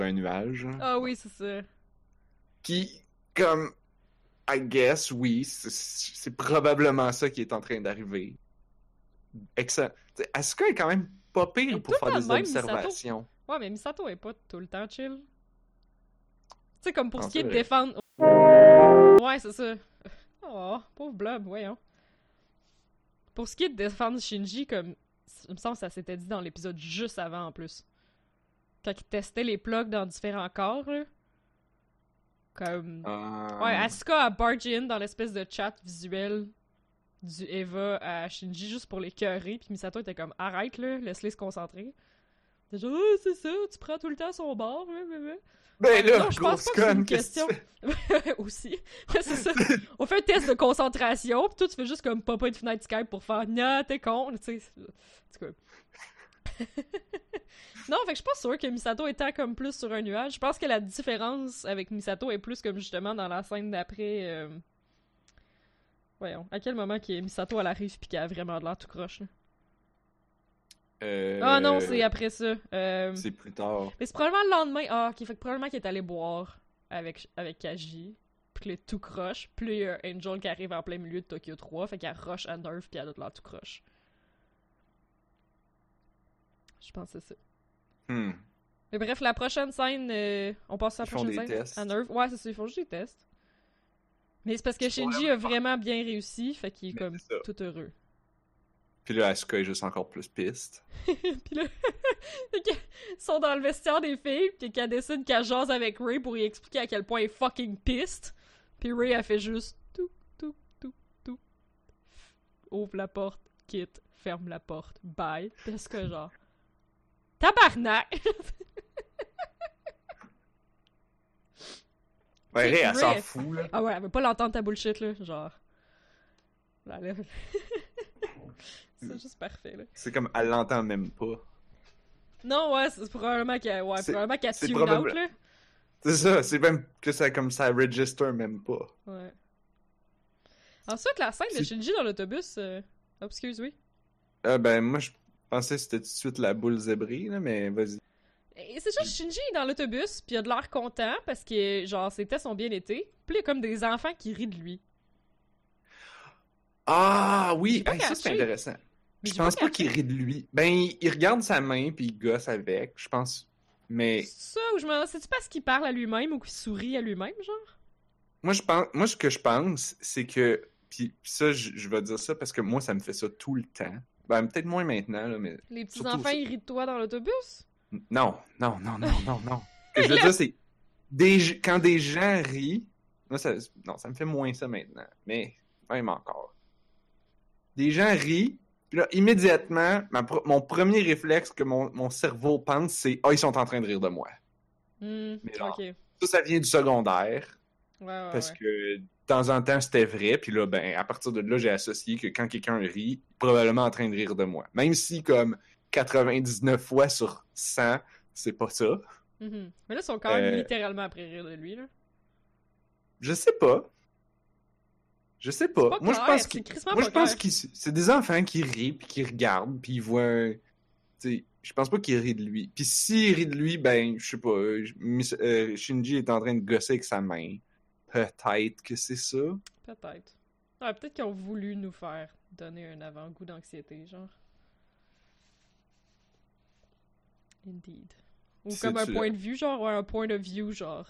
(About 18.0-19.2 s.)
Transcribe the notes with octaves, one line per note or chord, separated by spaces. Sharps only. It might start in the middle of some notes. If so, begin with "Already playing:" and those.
C3 D#3 G#3 D#4
C3 D#3 G#3
C3 F3 G#3 G4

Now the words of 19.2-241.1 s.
Ouais, c'est ça. Oh, pauvre Blob, voyons. Pour ce qui est de défendre Shinji, comme. Il me semble que ça s'était dit dans l'épisode juste avant en plus. Quand il testait les plugs dans différents corps, là. Comme. Euh, Ouais, Asuka a barge in dans l'espèce de chat visuel du Eva à Shinji juste pour les cœurer, puis Misato était comme arrête là, laisse-les se concentrer. C'est genre, oh, c'est ça, tu prends tout le temps son bord, ouais, ouais, ouais. Ben là, non, je pense pas que c'est une que question. Aussi. Ouais, c'est ça. On fait un test de concentration, pis toi, tu fais juste comme popper une fenêtre Skype pour faire Nah, t'es con, tu sais. En tout cas. non, fait que je suis pas sûre que Misato étant comme plus sur un nuage. Je pense que la différence avec Misato est plus comme justement dans la scène d'après. euh, Voyons, à quel moment que Misato elle arrive pis qu'elle a vraiment de l'air tout croche, là. Euh, Ah non, c'est après ça. Euh... C'est plus tard. Mais c'est probablement le lendemain. Ah, ok, fait que probablement qu'il est allé boire avec, avec Kaji. Puis le tout croche. Puis là, il y a Angel qui arrive en plein milieu de Tokyo 3. Fait qu'elle rush à Nerve puis elle a tout croche. Je pense que c'est ça. Hmm. Mais bref, la prochaine scène, euh, on passe à la Ils font prochaine des scène. tests. À Nerve. Ouais, c'est ça, ils font juste des tests. Mais c'est parce que Shinji a vraiment bien réussi. Fait qu'il est Mais comme tout heureux. Puis là, Asuka est juste encore plus piste. puis là, ils sont dans le vestiaire des filles, puis qu'elle décide qu'elle jase avec Ray pour lui expliquer à quel point elle est fucking piste. Puis Ray, elle fait juste tout, tout, tout, tout. Ouvre la porte, quitte, ferme la porte, bye. Parce que genre. Tabarnak! C'est Ray, elle s'en fout, là. ah ouais, elle veut pas l'entendre ta bullshit, là. Genre. Là, là. C'est juste parfait, là. C'est comme, elle l'entend même pas. Non, ouais, c'est probablement qu'elle ouais, probablement qu'elle c'est tune probable- out, là. C'est ça, c'est même que ça, comme ça, register même pas. Ouais. Ensuite, la scène de Shinji dans l'autobus. Euh... Oh, excuse, oui. Ah, ben, moi, je pensais que c'était tout de suite la boule zébrée, là, mais vas-y. C'est juste Shinji est dans l'autobus, puis il a de l'air content parce que, genre, ses tests ont bien été. Puis il y a comme des enfants qui rient de lui. Ah, oui, hey, ça, c'est intéressant. Mais Je pense pas qu'il rit de lui. Ben, il, il regarde sa main, puis il gosse avec, je pense. Mais ça, ou je me c'est-tu parce qu'il parle à lui-même ou qu'il sourit à lui-même, genre? moi, je pense, moi, ce que je pense, c'est que, puis ça, je, je vais dire ça parce que moi, ça me fait ça tout le temps. Ben, peut-être moins maintenant, là, mais Les petits Surtout enfants, ça. ils rient de toi dans l'autobus? non, non, non, non, non, non. Ce que je veux dire, c'est des, quand des gens rient, moi, ça, non, ça me fait moins ça maintenant, mais même encore. Des gens rient, puis là, immédiatement, ma mon premier réflexe que mon, mon cerveau pense, c'est «Ah, ils sont en train de rire de moi. Hmm, Mais genre, ok. Ouais,» Ça, ça vient du secondaire, ouais, parce ouais. que de temps en temps, c'était vrai, puis là, ben, à partir de là, j'ai associé que quand quelqu'un rit, il est probablement en train de rire de moi. Même si, comme 99 fois sur 100, c'est pas ça. Mhm. Mais là, ils sont quand même Euh, littéralement après rire de lui, là. Je sais pas. Je sais pas. pas Moi, je pense qu'ils- crissement moi, je pense c'est des enfants qui rient puis qui regardent puis ils voient. un- Tu sais, je pense pas qu'ils rient de lui. Puis s'ils rient de lui, ben, je sais pas. euh, euh, Shinji est en train de gosser avec sa main. Peut-être que c'est ça. Peut-être. Ouais, peut-être qu'ils ont voulu nous faire donner un avant-goût d'anxiété, genre. Indeed. Ou comme un point de vue, genre, ou un point of view, genre.